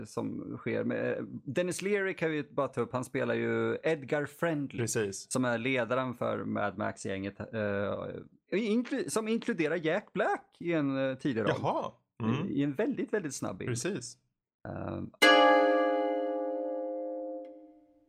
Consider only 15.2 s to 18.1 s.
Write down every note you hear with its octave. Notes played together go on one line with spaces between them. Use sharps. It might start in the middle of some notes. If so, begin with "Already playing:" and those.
D4 D#4 G#4 C5 D5 F5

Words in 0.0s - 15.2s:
som sker. Med, Dennis Leary kan vi bara ta upp. Han spelar ju Edgar Friendly. Precis. Som är ledaren för Mad Max-gänget. eh, som inkluderar Jack Black i en uh, tidig roll. Jaha. Mm. I en väldigt, väldigt snabb bild. Precis. Eh,